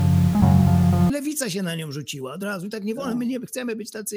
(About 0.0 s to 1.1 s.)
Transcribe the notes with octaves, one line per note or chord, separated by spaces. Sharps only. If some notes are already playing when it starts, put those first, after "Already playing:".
Already playing: F#2 C#3 F3
G#3
F#2 C#3 F#3
F3
F3